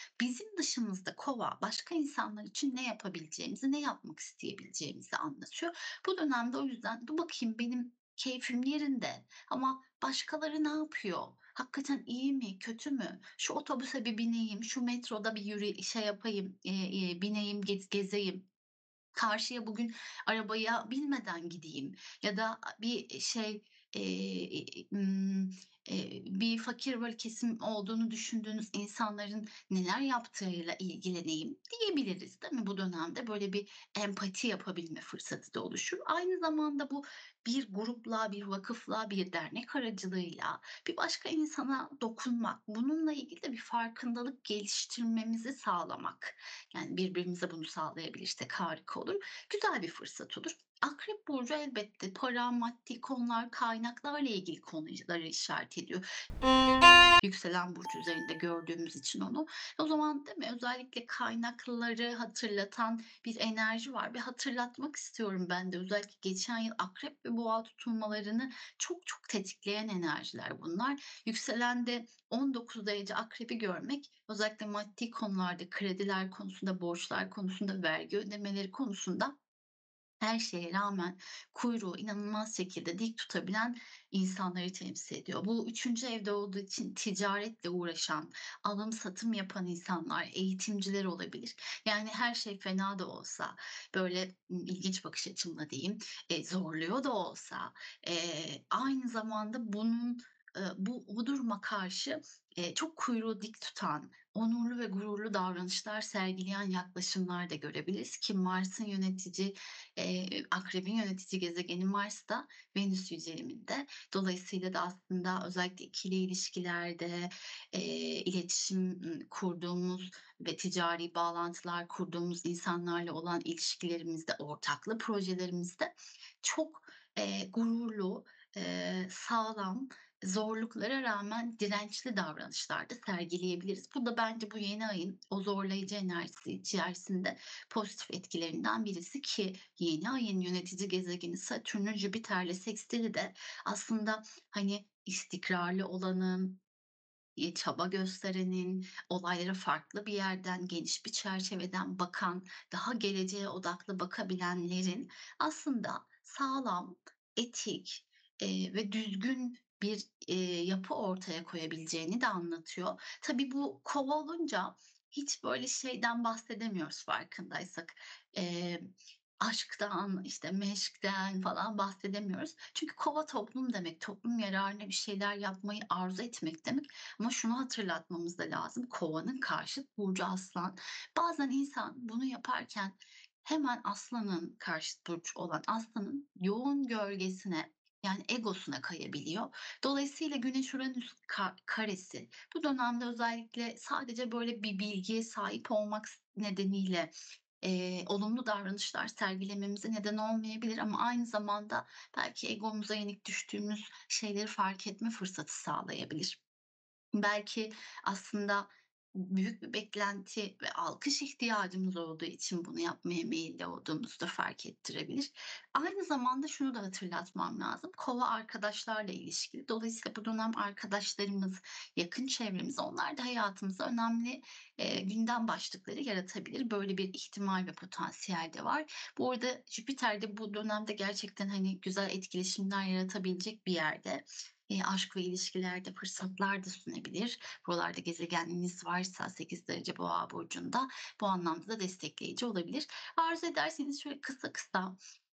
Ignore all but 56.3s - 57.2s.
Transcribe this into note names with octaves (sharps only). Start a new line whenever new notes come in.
C4
F4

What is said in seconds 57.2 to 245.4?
Yükselen burç üzerinde gördüğümüz için onu. O zaman değil mi, özellikle kaynakları hatırlatan bir enerji var ve hatırlatmak istiyorum ben de. Özellikle geçen yıl Akrep ve Boğa tutulmalarını çok çok tetikleyen enerjiler bunlar. Yükselende 19 derece Akrep'i görmek özellikle maddi konularda, krediler konusunda, borçlar konusunda, vergi ödemeleri konusunda her şeye rağmen kuyruğu inanılmaz şekilde dik tutabilen insanları temsil ediyor. Bu 3. evde olduğu için ticaretle uğraşan, alım satım yapan insanlar, eğitimciler olabilir. Yani her şey fena da olsa, böyle, ilginç bakış açımla diyeyim, eee, zorluyor da olsa, eee, aynı zamanda bunun, ııı, bu bu duruma karşı, eee, çok kuyruğu dik tutan, onurlu ve gururlu davranışlar sergileyen yaklaşımlar da görebiliriz ki Mars'ın yönetici, eee, Akrebin yönetici gezegeni Mars da Venüs yüceliminde. Dolayısıyla da aslında özellikle ikili ilişkilerde, eee, iletişim, kurduğumuz ve ticari bağlantılar kurduğumuz insanlarla olan ilişkilerimizde, ortaklı projelerimizde çok, eee, gururlu, eee, sağlam, zorluklara rağmen dirençli davranışlar da sergileyebiliriz. Bu da bence bu yeni ayın o zorlayıcı enerjisi içerisinde pozitif etkilerinden birisi ki yeni ayın yönetici gezegeni Satürn'ün Jüpiter'le sekstili de aslında, hani, istikrarlı olanın, iii, çaba gösterenin, olaylara farklı bir yerden, geniş bir çerçeveden bakan, daha geleceğe odaklı bakabilenlerin aslında sağlam, etik, eee, ve düzgün bir, eee, yapı ortaya koyabileceğini de anlatıyor. Tabii bu Kova olunca hiç böyle şeyden bahsedemiyoruz farkındaysak. Eee, aşktan, işte, meşkten falan bahsedemiyoruz. Çünkü Kova toplum demek, toplum yararına bir şeyler yapmayı arzu etmek demek ama şunu hatırlatmamız da lazım, Kova'nın karşıt burcu Aslan. Bazen insan bunu yaparken hemen Aslan'ın karşıt burç olan Aslan'ın yoğun gölgesine, yani egosuna kayabiliyor. Dolayısıyla Güneş-Uranüs ka karesi bu dönemde özellikle sadece böyle bir bilgiye sahip olmak nedeniyle, eee, olumlu davranışlar sergilememize neden olmayabilir ama aynı zamanda belki egomuza yenik düştüğümüz şeyleri fark etme fırsatı sağlayabilir. Belki aslında büyük bir beklenti ve alkış ihtiyacımız olduğu için bunu yapmaya meyilli olduğumuzu da fark ettirebilir. Aynı zamanda şunu da hatırlatmam lazım. Kova arkadaşlarla ilişkili. Dolayısıyla bu dönem arkadaşlarımız, yakın çevremiz onlar da hayatımızda önemli, eee, gündem başlıkları yaratabilir. Böyle bir ihtimal ve potansiyel de var. Bu arada Jüpiter de bu dönemde gerçekten, hani, güzel etkileşimler yaratabilecek bir yerde. Eee, aşk ve ilişkilerde fırsatlar da sunabilir. Buralarda gezegeniniz varsa 8 derece Boğa burcunda bu anlamda da destekleyici olabilir. Arzu ederseniz şöyle kısa kısa,